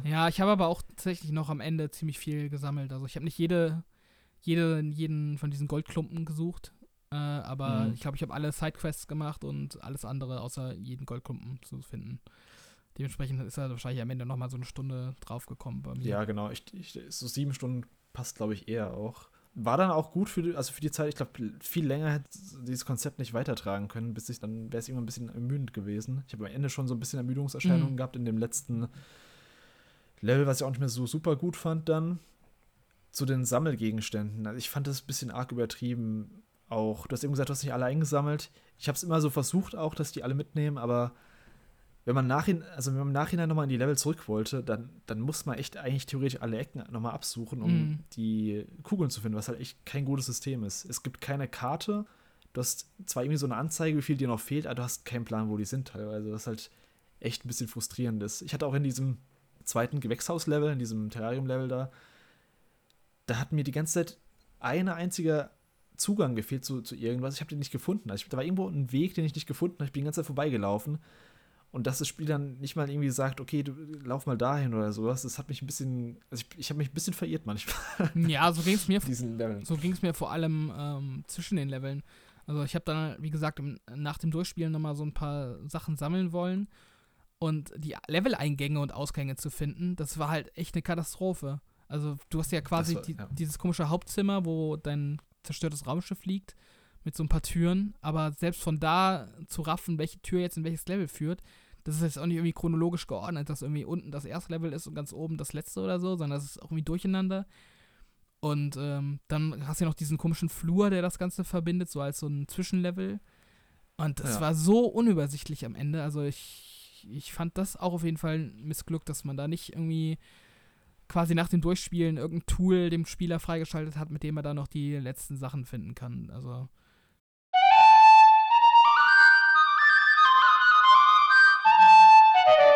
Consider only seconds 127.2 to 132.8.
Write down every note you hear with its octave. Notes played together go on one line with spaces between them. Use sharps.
F#5
G5
A5
A#5
A#5
A#5
D6
F#6
G6
D#6
D6
A6
G6
A6
G6
D#6
C6
C6
F#6
D#6
F#6
D#6
C6
D6
D#6
D6
G6
A5
A#5
A5
F#5
D#5
D5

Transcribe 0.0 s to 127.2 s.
Ja, ich habe aber auch tatsächlich noch am Ende ziemlich viel gesammelt. Also ich habe nicht jede, jede, jeden von diesen Goldklumpen gesucht. Äh, aber mhm. ich glaube, ich habe alle Sidequests gemacht und alles andere außer jeden Goldklumpen zu finden. Dementsprechend ist er wahrscheinlich am Ende nochmal so eine Stunde draufgekommen bei mir. Ja, genau. Ich, ich, so sieben Stunden passt, glaube ich, eher auch. War dann auch gut für die, also für die Zeit, ich glaube, viel länger hätte dieses Konzept nicht weitertragen können, bis ich dann wäre es immer ein bisschen ermüdend gewesen. Ich habe am Ende schon so ein bisschen Ermüdungserscheinungen mhm. gehabt in dem letzten Level, was ich auch nicht mehr so super gut fand dann. Zu den Sammelgegenständen. Also ich fand das ein bisschen arg übertrieben auch, du hast eben gesagt, du hast nicht alle eingesammelt. Ich habe es immer so versucht auch, dass die alle mitnehmen, aber wenn man, nachhin, also wenn man im Nachhinein nochmal in die Level zurück wollte, dann, dann muss man echt eigentlich theoretisch alle Ecken nochmal absuchen, um mm. die Kugeln zu finden, was halt echt kein gutes System ist. Es gibt keine Karte. Du hast zwar irgendwie so eine Anzeige, wie viel dir noch fehlt, aber du hast keinen Plan, wo die sind teilweise. Was halt echt ein bisschen frustrierend ist. Ich hatte auch in diesem zweiten Gewächshaus-Level, in diesem Terrarium-Level da, da hat mir die ganze Zeit eine einzige Zugang gefehlt zu, zu irgendwas. Ich habe den nicht gefunden. Also ich, da war irgendwo ein Weg, den ich nicht gefunden habe. Ich bin die ganze Zeit vorbeigelaufen. Und dass das Spiel dann nicht mal irgendwie sagt, okay, du lauf mal dahin oder sowas, das hat mich ein bisschen, also ich, ich habe mich ein bisschen verirrt manchmal. Ja, so ging es mir. Diesen Leveln. So ging es mir vor allem ähm, zwischen den Leveln. Also ich habe dann, wie gesagt, im, nach dem Durchspielen nochmal so ein paar Sachen sammeln wollen. Und die Level-Eingänge und Ausgänge zu finden, das war halt echt eine Katastrophe. Also du hast ja quasi war, die, ja. dieses komische Hauptzimmer, wo dein zerstörtes Raumschiff liegt, mit so ein paar Türen, aber selbst von da zu raffen, welche Tür jetzt in welches Level führt, das ist jetzt auch nicht irgendwie chronologisch geordnet, dass irgendwie unten das erste Level ist und ganz oben das letzte oder so, sondern das ist auch irgendwie durcheinander. Und ähm, dann hast du ja noch diesen komischen Flur, der das Ganze verbindet, so als so ein Zwischenlevel. Und das ja. war so unübersichtlich am Ende. Also ich, ich fand das auch auf jeden Fall ein Missglück, dass man da nicht irgendwie quasi nach dem Durchspielen irgendein Tool dem Spieler freigeschaltet hat, mit dem er da noch die letzten Sachen finden kann. Also.